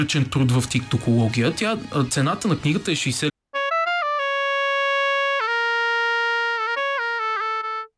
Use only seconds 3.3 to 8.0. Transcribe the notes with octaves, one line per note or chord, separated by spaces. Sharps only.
C#5
E5
F5
D5
C#5
A4
A#4
A4
A#4
C#5
A#4
A4
G4
A4
A4